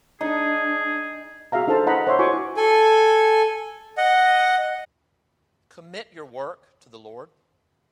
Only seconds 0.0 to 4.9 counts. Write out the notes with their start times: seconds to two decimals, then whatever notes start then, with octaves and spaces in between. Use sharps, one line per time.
0.21 D4 D#4 G#4
1.52 F#4 G#4 E5 F5 A#5
1.68 D4 D#4 A4 C5 A5
1.86 E4 B4 D#5 F#5 A#5 B5
2.07 C5 C#5 D#5 E5 C6
2.19 E4 F#4 G#5 C#6 D6
2.57 A4 G#5
3.97 D#5 F#5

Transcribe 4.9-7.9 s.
Commit your work to the Lord,